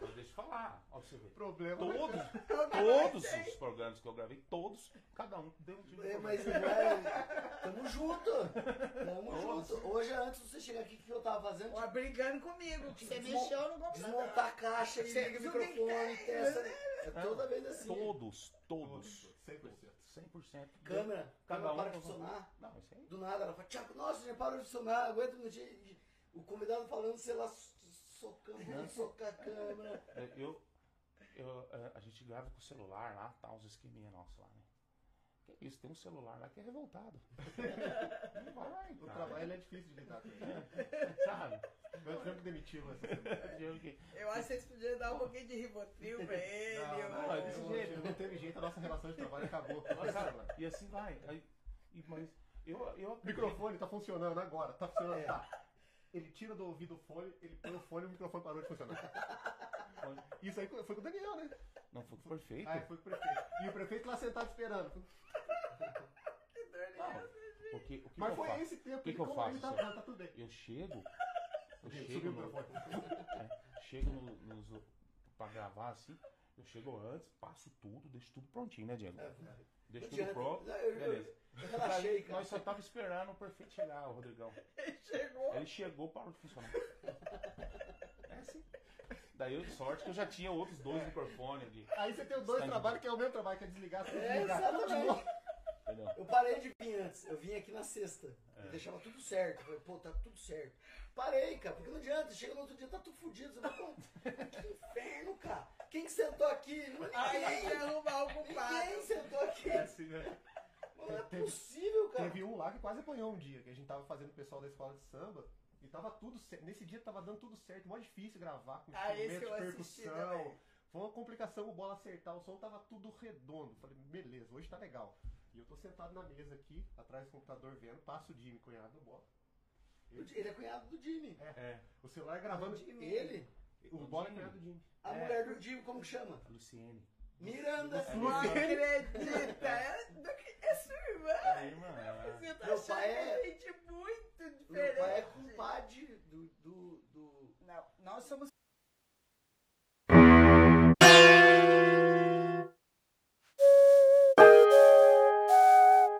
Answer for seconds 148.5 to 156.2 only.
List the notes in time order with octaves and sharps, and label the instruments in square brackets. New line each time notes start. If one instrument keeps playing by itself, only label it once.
[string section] E2
[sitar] E3 F4 F#4
[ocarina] C#5
[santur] G#4 D#5 G5 [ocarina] A#4
[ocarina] C#5
F#5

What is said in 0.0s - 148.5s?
mas deixa eu falar. Ó, você vê. Problema. Todos, todos Eu os programas que eu gravei, todos, cada um deu um tipo de É, mas é. Tamo junto. Tamo junto. Hoje, antes de você chegar aqui, o que eu tava fazendo? Ó, brigando comigo, que você mexeu no computador. Desmontar a caixa liga o microfone, testa. É toda vez assim. Todos, todos. 100%. 100%. Câmera, câmera um. para de funcionar. Não, isso aí. Do nada ela fala, Tiago, nossa, já parou de funcionar, aguenta um minutinho. O convidado falando, sei lá, so- socando, socar a câmera. É, Eu, eu, é, a gente grava com o celular lá, tá, uns esqueminha nossos lá, né? Que isso, tem um celular lá que é revoltado. Não vai, O cara. trabalho é difícil de lidar com ele. Sabe? Eu tive que demiti-lo essa semana. Eu acho que vocês podiam dar um pouquinho de ribotril pra ele. Não, não, é desse jeito. Não teve jeito, a nossa relação de trabalho acabou. Sabe? E assim vai. Aí, e- mas eu, eu O microfone tá funcionando agora, tá funcionando. Tá. Ele tira do ouvido o fone, ele põe o fone e o microfone parou de funcionar. Isso aí foi com o Daniel, né? Não, foi perfeito. Ah, foi com o prefeito. E o prefeito lá sentado esperando. Que dor Não, cabeça. porque, o que Mas que foi faço? esse tempo O que, que eu faço? tá, tá tudo bem. Eu chego. Eu Subiu chego o no, microfone. é, chego no, nos, pra gravar assim. Eu chego antes, passo tudo, deixo tudo prontinho, né, Diego? É, Deixo tudo pronto. Eu- eu- Beleza. Eu relaxei, cara. Nós só tava esperando o perfeito chegar, o Rodrigão. Ele chegou. Ele chegou, parou de funcionar. É assim. Daí eu, sorte que eu já tinha outros dois microfones ali. Aí você tem os dois Stand. trabalhos, que é o mesmo trabalho, que é desligar, você É, desligar. exatamente. Entendeu? Eu parei de vir antes. Eu vim aqui na sexta. É. E deixava tudo certo. Falei, pô, tá tudo certo. Parei, cara, porque não adianta. Chega no outro dia, tá tudo fudido. Você pô, que inferno, cara. Quem que sentou aqui? Não é Aí ninguém. ele arrumar o Ninguém culpado. sentou aqui. É assim, né? Não é possível, cara. Teve um lá que quase apanhou um dia, que a gente tava fazendo o pessoal da escola de samba. E tava tudo certo. Nesse dia tava dando tudo certo. Mó difícil gravar com Ah, esse instrumento de eu assisti percussão. Foi uma complicação o bola acertar. O som tava tudo redondo. Falei, beleza, hoje tá legal. E eu tô sentado na mesa aqui, atrás do computador vendo, passo o Jimmy, cunhado do bola. Ele é cunhado do Jimmy. É. O celular gravando. Ele? O bola é cunhado do Jimmy. A É. mulher do Jimmy, como que chama? A Luciene. Miranda. Não acredita. É, do que- é sua irmã. Aí, mano. Você tá Meu achando pai é- gente muito diferente. Meu pai é compadre do. do, do... Não, nós somos